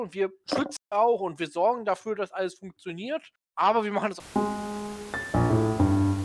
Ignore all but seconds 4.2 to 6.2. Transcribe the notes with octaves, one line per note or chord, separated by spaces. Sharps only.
G#3
A6
A#1
A2
G2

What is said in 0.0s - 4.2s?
und wir schützen auch und wir sorgen dafür, dass alles funktioniert aber wir machen das